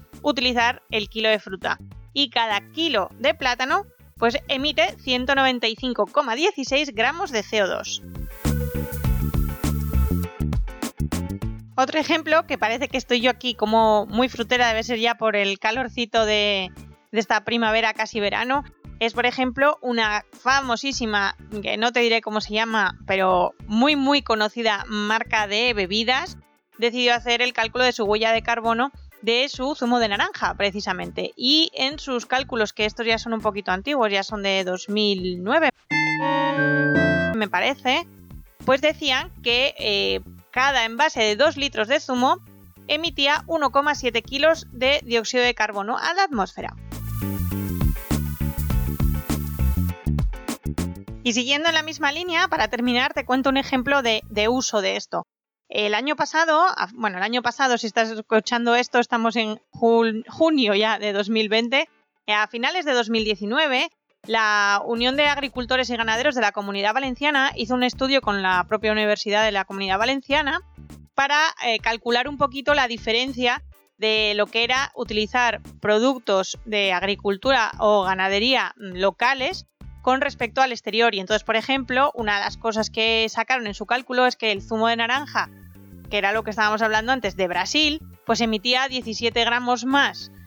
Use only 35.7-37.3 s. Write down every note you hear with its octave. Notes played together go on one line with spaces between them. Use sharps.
D#3 A5 C7
C#4 D4 A#5
D3 G6
F2 E5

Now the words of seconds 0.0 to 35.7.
utilizar el kilo de fruta. Y cada kilo de plátano pues emite 195,16 gramos de CO2. Otro ejemplo, que parece que estoy yo aquí como muy frutera, debe ser ya por el calorcito de, esta primavera casi verano, es por ejemplo una famosísima, que no te diré cómo se llama, pero muy muy conocida marca de bebidas, decidió hacer el cálculo de su huella de carbono de su zumo de naranja, precisamente. Y en sus cálculos, que estos ya son un poquito antiguos, ya son de 2009